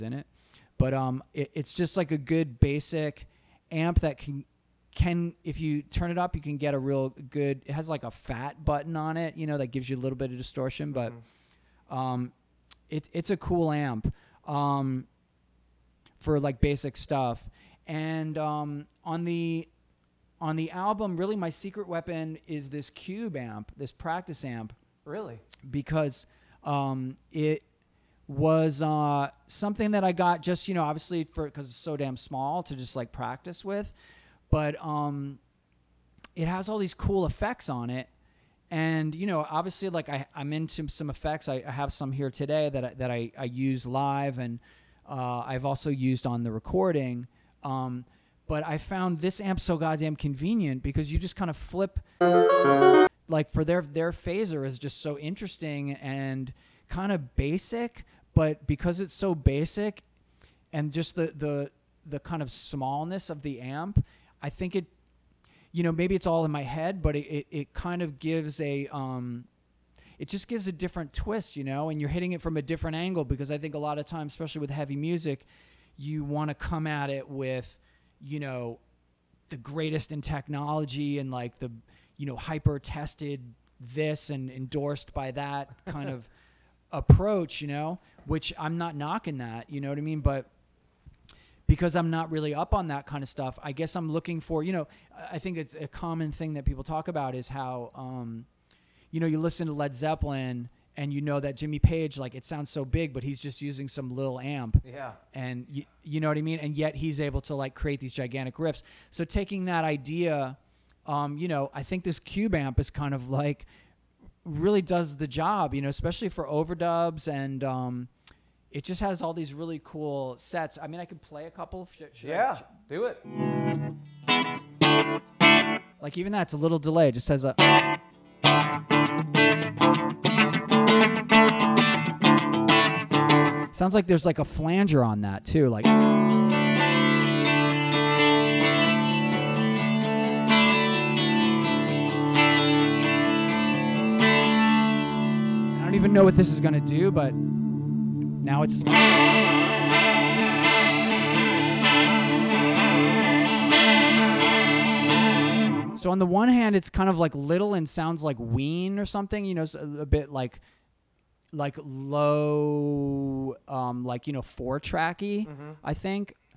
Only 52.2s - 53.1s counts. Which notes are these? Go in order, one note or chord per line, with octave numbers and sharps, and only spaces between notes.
F3
A4
C#5
C#3
F#4
D#4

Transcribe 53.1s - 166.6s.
like for their their phaser is just so interesting and kind of basic, but because it's so basic, and just the the the kind of smallness of the amp, I think it, you know, maybe it's all in my head, but it, it, it kind of gives a, um, it just gives a different twist, you know, and you're hitting it from a different angle because I think a lot of times, especially with heavy music, you want to come at it with, you know, the greatest in technology and like the, you know, hyper tested this and endorsed by that kind of approach, you know, which I'm not knocking that, you know what I mean? But because I'm not really up on that kind of stuff, I guess I'm looking for, you know, I think it's a common thing that people talk about is how, um, you know, you listen to Led Zeppelin and you know that Jimmy Page, like, it sounds so big, but he's just using some little amp. Yeah. And you, you know what I mean? And yet he's able to, like, create these gigantic riffs. So taking that idea, um, you know, I think this Cube amp is kind of like, really does the job, you know, especially for overdubs and, um, it just has all these really cool sets. I mean, I could play a couple. Should, should Yeah. Do it. Like even that's a little delay. It just says a. Sounds like there's like a flanger on that too. Like. I don't even know what this is gonna do, but now it's. So on the one hand, it's kind of like little and sounds like Ween or something. You know, a, bit like like low, um, like you know, four tracky. I think